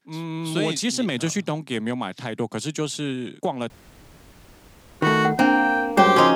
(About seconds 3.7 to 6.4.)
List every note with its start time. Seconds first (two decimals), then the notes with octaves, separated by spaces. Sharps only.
5.02 D#3 A3 F4 F#4
5.25 F#5
5.39 A#3 C4 D4 G5
5.97 G2 F#3 G#3 C#4 G4 C5 C#5 G5
6.16 C#3 F3 C#4 D#4 F#4 C6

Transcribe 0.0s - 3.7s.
嗯，所以我其实每次去东西也没有买太多，可是就是逛了。